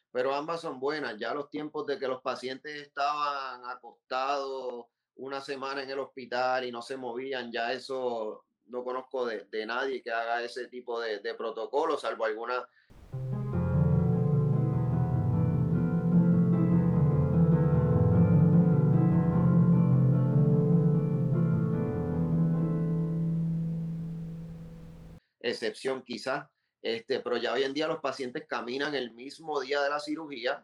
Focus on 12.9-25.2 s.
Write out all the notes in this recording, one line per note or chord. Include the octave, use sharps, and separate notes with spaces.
C3
G#3 C4
F2
D3 F3
B2
G#3 C4
B2
G#3 B3 E4
E2
C3 E3 B3
G#2
E3 A3 D4
C3
F3 B3 D4 F4
C3
F3 A3 E4
A2
G#3 C4 E4
E2
D3 G#3
F2
E3 G#3
E2
B2 A3 C4
G#2
F3 G#3 D4
D3
F3 G#3 B3
B2
G#3 C4 E4
E2
C3 F3 A3 C4
E3
A3 D4
C3
F3 A3
D3
G#3 B3
E3
A3 D4
C3
E3 A3 D4 F4
A2
G#3 B3 D4
F2
E3 G#3 C4
E3
A3 C4 E4